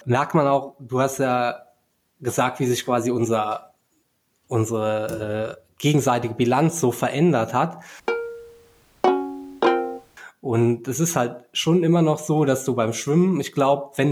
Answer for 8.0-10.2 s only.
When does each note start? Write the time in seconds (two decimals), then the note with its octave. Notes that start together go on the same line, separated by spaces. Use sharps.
8.08 A#4
9.04 C#4 F#4
9.62 C4 F4 A#4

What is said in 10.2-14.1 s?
Und es ist halt schon immer noch so, dass du beim Schwimmen, ich glaube, wenn